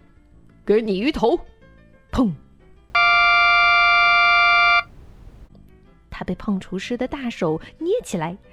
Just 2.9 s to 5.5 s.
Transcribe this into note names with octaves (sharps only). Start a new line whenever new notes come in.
F5 D6